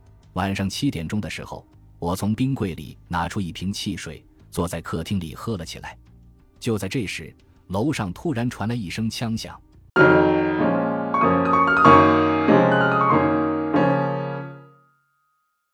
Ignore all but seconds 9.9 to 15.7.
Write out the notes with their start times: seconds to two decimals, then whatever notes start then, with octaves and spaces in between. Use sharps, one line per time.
9.96 F2 D#3 F#3 F6
10.59 A#2 F3 G#3 C#4
11.14 C#6
11.21 F#2 F3 A#3 C#4 D#6
11.45 D#6
11.53 C#6
11.67 F6
11.77 D#6
11.85 F#2 D#3 A#3 C#4 C#6
12.48 C3 F3 G#3 C#4
12.71 F#6
12.81 F6
12.92 D#6
13.01 C#6
13.10 F#2 D#3 A#3 C#4 C6
13.73 C#3 F3 A#3 C#4